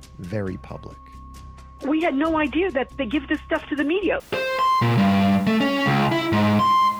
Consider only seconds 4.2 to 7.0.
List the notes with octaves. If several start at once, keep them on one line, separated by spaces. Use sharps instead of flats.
C5
C6
A#2
G2
A3
C#4
C#2
E4
G#2
C6